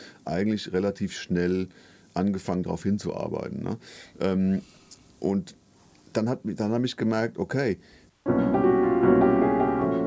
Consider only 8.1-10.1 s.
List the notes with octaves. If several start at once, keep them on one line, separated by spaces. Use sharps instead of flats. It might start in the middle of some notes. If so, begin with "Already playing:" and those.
C2 B2 F#3 A#3 C#4
G4
F#4
F4
C2 B2 F#3 A#3 C#4 F#4
G4
G#4
G4
A#2 F3 A3 C#4 F#4